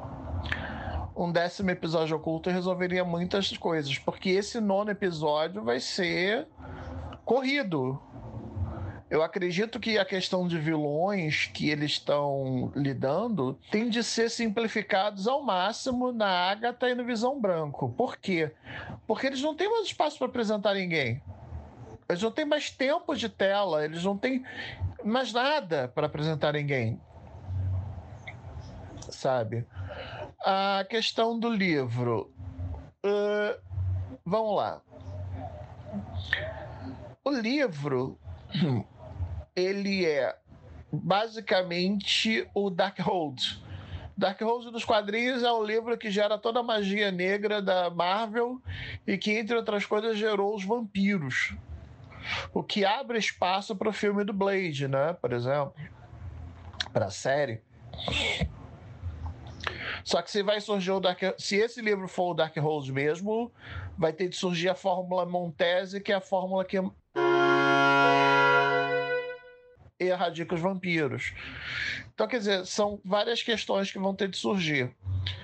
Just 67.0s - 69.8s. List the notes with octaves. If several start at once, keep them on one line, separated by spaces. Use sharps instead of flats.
C#3 F4 F5
B4